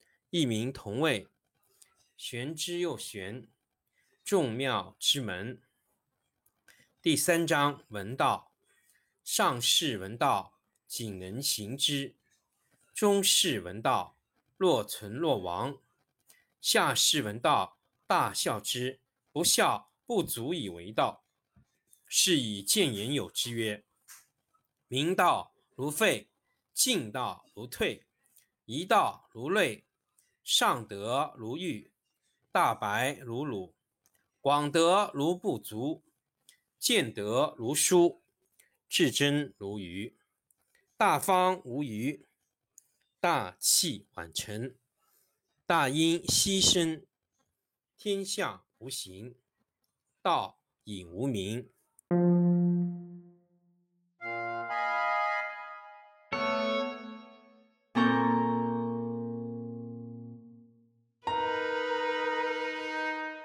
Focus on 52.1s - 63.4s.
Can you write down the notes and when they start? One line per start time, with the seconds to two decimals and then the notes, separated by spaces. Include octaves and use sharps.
52.11 F3
54.21 A#2 F5
54.70 D#5 F5 G#5 B5
56.33 A3 B3 A4 C#5
57.95 A#2 C4 A4 A#5 C#6 G6
61.27 D#4 A#4 B4 A#5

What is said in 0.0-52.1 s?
异名同谓，玄之又玄，众妙之门。第三章：闻道。上士闻道，仅能行之。中士闻道，若存若亡；下士闻道，大笑之，不笑不足以为道。是以见言有之曰：明道如废，进道如退，一道如累，上德如玉，大白如鲁，广德如不足，见德如疏，至真如愚，大方无余。大器晚成，大音希声，天下无形，道隐无名。